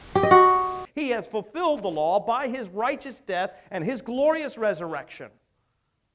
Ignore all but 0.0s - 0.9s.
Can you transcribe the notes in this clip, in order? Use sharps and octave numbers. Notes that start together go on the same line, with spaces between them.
G4
D#5
F#4